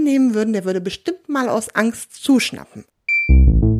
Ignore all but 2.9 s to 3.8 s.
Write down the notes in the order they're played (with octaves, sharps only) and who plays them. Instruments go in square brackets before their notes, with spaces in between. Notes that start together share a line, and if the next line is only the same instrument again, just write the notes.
[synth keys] D7
C2
A1
A2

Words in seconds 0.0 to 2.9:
nehmen würden, der würde bestimmt mal aus Angst zuschnappen.